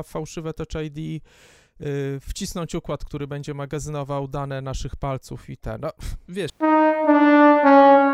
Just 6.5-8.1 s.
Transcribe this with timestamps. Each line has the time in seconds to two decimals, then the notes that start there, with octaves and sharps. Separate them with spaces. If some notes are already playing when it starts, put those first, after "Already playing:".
6.62 D#4
7.06 D4
7.64 C#4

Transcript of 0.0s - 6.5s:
fałszywe Touch ID wcisnąć układ, który będzie magazynował dane naszych palców i ten. No, Wiesz,